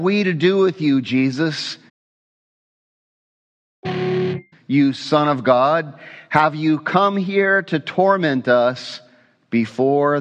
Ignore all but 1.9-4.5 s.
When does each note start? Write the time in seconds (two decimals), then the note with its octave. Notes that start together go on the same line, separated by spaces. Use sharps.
3.85 C#2 F3 F#4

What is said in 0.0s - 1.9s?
we to do with you, Jesus,